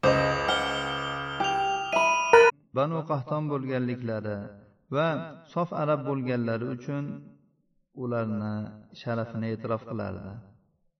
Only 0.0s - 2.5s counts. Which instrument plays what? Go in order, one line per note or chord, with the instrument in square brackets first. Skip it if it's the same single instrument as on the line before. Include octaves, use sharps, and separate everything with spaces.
[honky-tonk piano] C#2 [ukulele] C5 D#5 [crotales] D6 D#6 F7
[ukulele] F#5 [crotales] F6 G7
[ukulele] G4 [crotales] D6 F7
[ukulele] E5 B5 [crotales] D#7
[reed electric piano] A#4 [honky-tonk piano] B5 F#6 [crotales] A6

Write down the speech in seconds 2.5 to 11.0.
banu qahton bo'lganliklari va sof arab bo'lganlari uchun ularni sharafini e'tirof qilardi